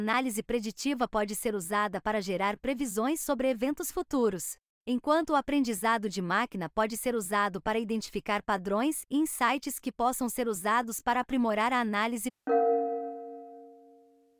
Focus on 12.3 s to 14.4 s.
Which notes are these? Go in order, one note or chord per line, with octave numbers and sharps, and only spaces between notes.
C#4 A#4 F5